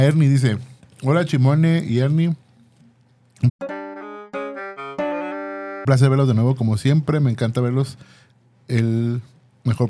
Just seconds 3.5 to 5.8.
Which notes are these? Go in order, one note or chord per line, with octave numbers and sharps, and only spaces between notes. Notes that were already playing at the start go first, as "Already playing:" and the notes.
C#4
G3 D4
G3
G#3
G#3 C#4
G3
C#3
F#3 D4
F3
F#3
G3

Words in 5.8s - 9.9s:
placer verlos de nuevo, como siempre. Me encanta verlos. El mejor